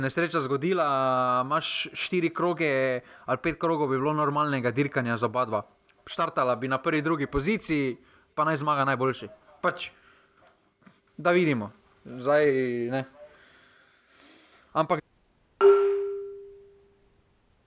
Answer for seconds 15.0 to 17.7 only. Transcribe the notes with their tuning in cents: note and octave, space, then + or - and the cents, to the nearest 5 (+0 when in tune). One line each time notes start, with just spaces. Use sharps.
G4 +30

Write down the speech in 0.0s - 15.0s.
je nesreča zgodila, imaš štiri kroge ali pet krogov, bi bilo normalnega dirkanja za oba dva. Štartala bi na prvi, drugi poziciji, pa naj zmaga najboljši. Pač, da vidimo, zdaj ne. Ampak